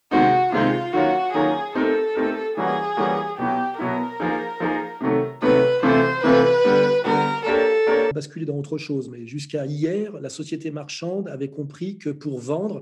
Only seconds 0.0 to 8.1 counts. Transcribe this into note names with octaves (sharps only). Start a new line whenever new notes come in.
C3 D#3 G#3 C4 D#4 F#4
C3 D#3 G#3 C4 D#4 F4
D#3 F#3 A#3 C#4 F4 F#4
D#3 F#3 A#3 C#4 F4 G#4
A3 C4 D#4 G4 A4 A#4
A3 C4 D#4 G4 A#4
E3 G3 A#3 C#4 F#4 G#4
E3 G3 A#3 C#4 F#4
B2 F#3 B3 E4 G4
B2 F#3 B3 E4 A#4
F3 A#3 D#4 G#4
F3 A#3 D#4 G#4
C3 D#3 F#3 A3
C3 D#3 F#3 A3 B4
C3 E3 A3 C4 F4 C5
C3 E3 A3 C4 F4 B4
D3 G3 B3
D3 G3 B3 A#4
A#3 D4 G4 A4 A#4 C#5
A#3 D4 G4 A#4 C#5